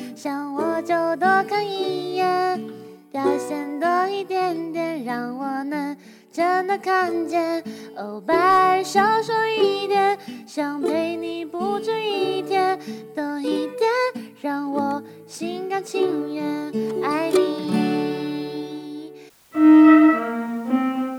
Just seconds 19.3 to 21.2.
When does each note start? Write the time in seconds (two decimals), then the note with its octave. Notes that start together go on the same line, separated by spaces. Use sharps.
19.55 D#4 E5
20.15 A#3
20.67 C4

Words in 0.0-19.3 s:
想我就多看一眼，表现多一点点，让我能真的看见。哦，白少说一点，想陪你不止一天，多一点，让我心甘情愿爱你。